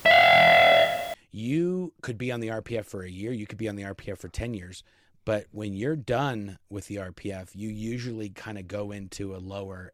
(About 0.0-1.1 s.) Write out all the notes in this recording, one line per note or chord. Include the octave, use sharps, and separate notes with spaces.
E5 F5